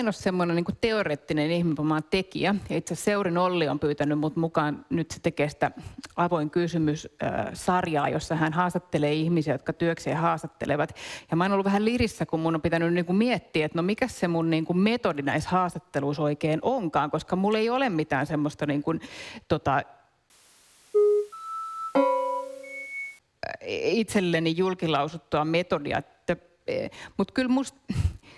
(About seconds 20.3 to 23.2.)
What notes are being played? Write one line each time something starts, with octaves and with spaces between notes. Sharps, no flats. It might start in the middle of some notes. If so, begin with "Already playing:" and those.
G#4
E6
C#4 C5 B5
C#7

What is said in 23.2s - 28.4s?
itselleni julkilausuttua metodia. Mutta kyllä musta